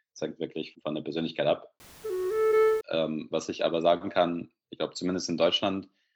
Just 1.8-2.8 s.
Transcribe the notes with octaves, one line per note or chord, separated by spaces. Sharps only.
A4
F#4
A4
A4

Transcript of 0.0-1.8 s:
Das hängt wirklich von der Persönlichkeit ab.